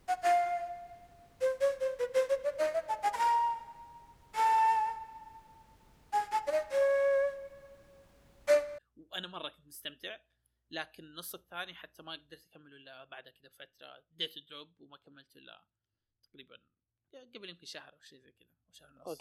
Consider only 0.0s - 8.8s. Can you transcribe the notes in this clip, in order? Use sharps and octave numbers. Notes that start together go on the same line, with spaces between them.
F#5
F5
C5
C#5
C5
B4
C5
C#5
D5
D#5
E5
A5
G#5
B5
A#5
A5
G#5
A5
D5
D#5
C#5
D5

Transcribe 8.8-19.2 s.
وأنا مرة كنت مستمتع. لكن النص الثاني حتى ما قدرت أكمله إلا بعدها كذا فتره اديته drop وما كملته إلا تقريبا قبل يمكن شهر أو شيء زي كذا أو شهر ونص.